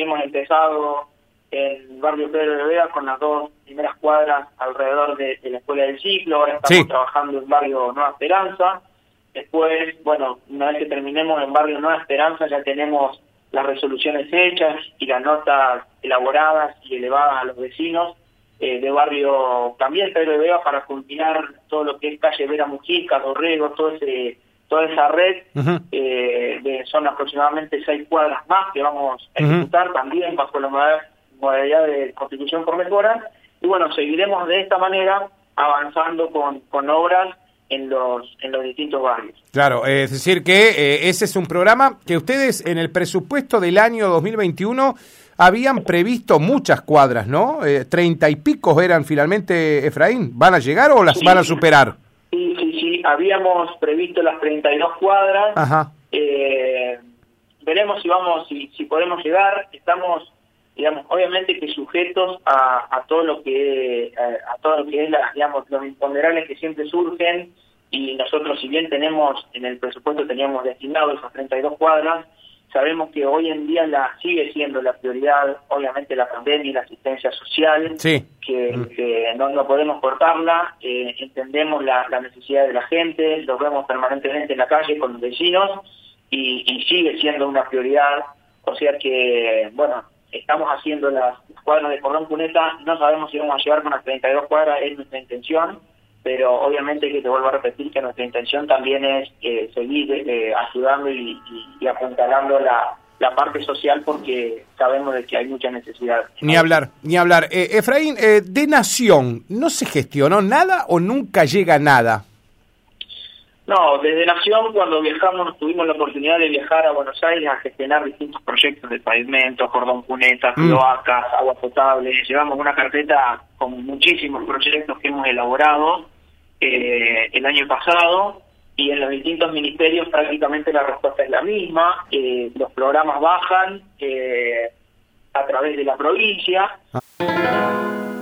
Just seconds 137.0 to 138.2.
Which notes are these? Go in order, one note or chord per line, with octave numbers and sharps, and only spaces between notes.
F3
E4
F4
B3
G#3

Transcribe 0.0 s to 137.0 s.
Hemos empezado en el barrio Pedro de Vega con las dos primeras cuadras alrededor de, la Escuela del Ciclo. Ahora estamos trabajando en barrio Nueva Esperanza. Después, bueno, una vez que terminemos en Barrio Nueva Esperanza ya tenemos las resoluciones hechas y las notas elaboradas y elevadas a los vecinos eh, de barrio también Pedro de Vega para culminar todo lo que es calle Vera Mujica, Dorrego, todo ese, toda esa red, eh, de, son aproximadamente seis cuadras más que vamos a ejecutar también bajo la modalidad de constitución por mejora. Y bueno, seguiremos de esta manera avanzando con, con obras en los, en los distintos barrios. Claro, es decir que eh, ese es un programa que ustedes en el presupuesto del año 2021 habían previsto muchas cuadras, ¿no? Eh, treinta y pico eran finalmente, Efraín. ¿Van a llegar o las van a superar? Sí, sí, sí. Habíamos previsto las 32 cuadras. Ajá. Eh, veremos si vamos, si, si podemos llegar. Estamos digamos, obviamente que sujetos a, a todo lo que a, todo lo que es la, digamos, los imponderables que siempre surgen y nosotros si bien tenemos en el presupuesto teníamos destinado esas 32 cuadras, sabemos que hoy en día la sigue siendo la prioridad, obviamente la pandemia y la asistencia social, que, mm. que, no, no podemos cortarla, eh, entendemos la, la, necesidad de la gente, lo vemos permanentemente en la calle con los vecinos y, y sigue siendo una prioridad, o sea que, bueno, estamos haciendo las cuadras de cordón cuneta, no sabemos si vamos a llegar con las 32 cuadras, es nuestra intención, pero obviamente que te vuelvo a repetir que nuestra intención también es eh, seguir eh, ayudando y, y, apuntalando la, la parte social porque sabemos de que hay mucha necesidad. Ni hablar, ni hablar. Eh, Efraín, eh, de Nación, ¿no se gestionó nada o nunca llega nada? No, desde Nación cuando viajamos tuvimos la oportunidad de viajar a Buenos Aires a gestionar distintos proyectos de pavimento, cordón cuneta, mm. cloacas, agua potable. Llevamos una carpeta con muchísimos proyectos que hemos elaborado eh, el año pasado y en los distintos ministerios prácticamente la respuesta es la misma. Eh, los programas bajan eh, a través de la provincia